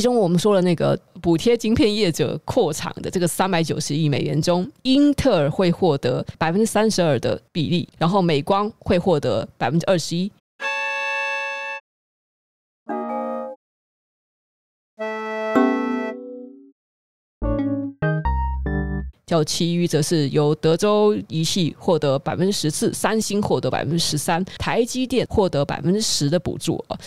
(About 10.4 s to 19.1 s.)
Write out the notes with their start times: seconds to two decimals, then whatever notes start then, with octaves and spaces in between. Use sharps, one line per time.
10.60 C#5 A5
12.89 A#3 D4 F#4 D#5 F5
13.09 C5 G#5
15.00 A3 E5
15.55 B3 C#4 G4 E6
17.42 G#1 A2 D4 C#5
17.59 C#4
18.02 D#3 G#4 D#5 G6
18.25 C2 A#5
18.66 D3 G3 A6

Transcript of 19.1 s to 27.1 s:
叫其余则是由德州仪器获得百分之十四，三星获得百分之十三，台积电获得百分之十的补助啊。